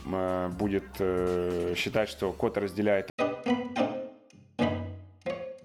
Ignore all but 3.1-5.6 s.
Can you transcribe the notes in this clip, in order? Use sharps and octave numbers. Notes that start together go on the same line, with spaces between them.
D4 G4 B4 D#5
A#3 B3 B5
A3 C4 D4 D#4 F4 G5
F#2 A#2 D3 E3 D#4 B5
F3 C#5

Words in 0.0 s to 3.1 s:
э, будет э, считать, что кот разделяет